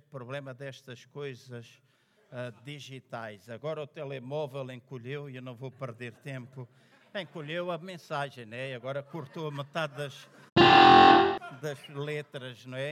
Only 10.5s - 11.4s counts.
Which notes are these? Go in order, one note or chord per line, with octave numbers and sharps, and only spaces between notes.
F4 G4